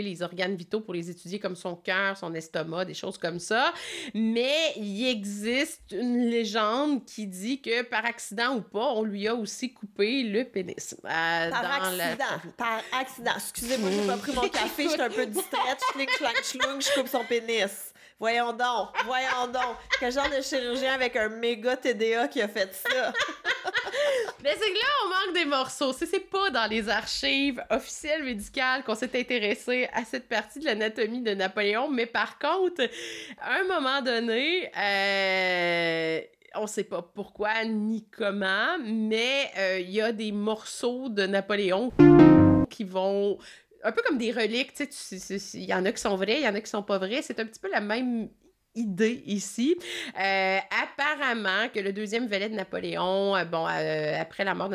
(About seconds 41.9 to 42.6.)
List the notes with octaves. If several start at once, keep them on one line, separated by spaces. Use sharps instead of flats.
D3 D4 F4
F3 C4 D#4
G2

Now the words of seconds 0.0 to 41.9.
les organes vitaux pour les étudier, comme son cœur, son estomac, des choses comme ça. Mais il existe une légende qui dit que par accident ou pas, on lui a aussi coupé le pénis. euh, Par dans la- accident. Par accident. Excusez-moi, j'ai pas pris mon café, j'étais un peu distraite. Schling, schlang, schlung, je coupe son pénis. Voyons donc, voyons donc. Quel genre de chirurgien avec un méga TDA qui a fait ça? Mais c'est que là, on manque des morceaux. C'est pas dans les archives officielles médicales qu'on s'est intéressé à cette partie de l'anatomie de Napoléon, mais par contre, à un moment donné, euh, on sait pas pourquoi ni comment, mais euh, il y a des morceaux de Napoléon